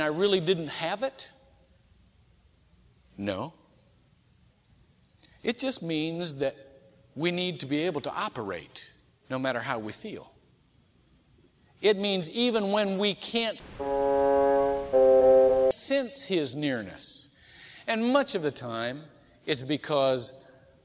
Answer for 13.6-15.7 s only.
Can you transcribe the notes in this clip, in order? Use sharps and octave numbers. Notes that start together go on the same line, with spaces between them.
C#3
C3
C3
C3